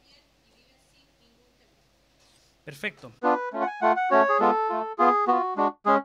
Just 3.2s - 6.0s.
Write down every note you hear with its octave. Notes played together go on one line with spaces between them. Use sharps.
B3 D4 F4 B4
A3 C#4 F4
F#5
G#5
A3 F4 F#5
F#5
A3 C#4 F#4 C#5
G#4
G#3 B3 F4 A4
A3 F4
B3 F4 G#4
B3 F4 F#4
G#3 D4 F#4
G#3 C#4 G#4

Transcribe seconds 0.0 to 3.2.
bien y viven sin ningún temor. Perfecto.